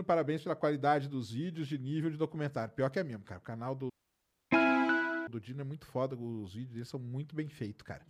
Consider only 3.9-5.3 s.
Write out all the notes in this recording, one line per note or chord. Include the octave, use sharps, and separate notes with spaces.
C4 E4 G#5 F6
F#6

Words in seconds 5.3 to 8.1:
do Dino é muito foda, os vídeos dele são muito bem feitos, cara.